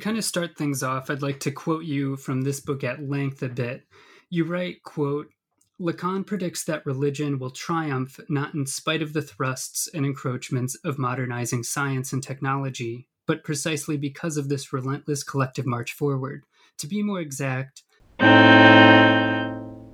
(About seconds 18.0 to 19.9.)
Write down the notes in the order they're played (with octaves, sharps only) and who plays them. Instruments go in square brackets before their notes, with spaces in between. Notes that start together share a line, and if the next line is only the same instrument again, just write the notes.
[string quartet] A2 C4 D#4 G6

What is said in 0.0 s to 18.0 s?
kind of start things off, I'd like to quote you from this book at length a bit. You write, quote, Lacan predicts that religion will triumph not in spite of the thrusts and encroachments of modernizing science and technology, but precisely because of this relentless collective march forward. To be more exact,